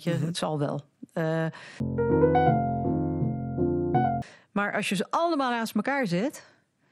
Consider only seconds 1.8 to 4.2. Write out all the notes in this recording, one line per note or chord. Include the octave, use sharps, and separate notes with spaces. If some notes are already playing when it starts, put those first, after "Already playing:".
Already playing: F1
A#4
F2 D#3 A#4
B4
F#5
F1 F5
F2 D#3
F1
F2 D3 F3
F1 F#5
F5